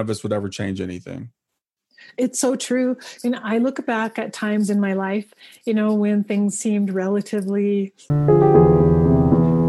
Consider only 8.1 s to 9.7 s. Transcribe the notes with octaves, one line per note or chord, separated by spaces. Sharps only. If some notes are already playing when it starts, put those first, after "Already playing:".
Already playing: D3
F3 G#4
G4
E2 G#4
E2
C3
E2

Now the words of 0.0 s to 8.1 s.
of us would ever change anything. It's so true. And I look back at times in my life, you know, when things seemed relatively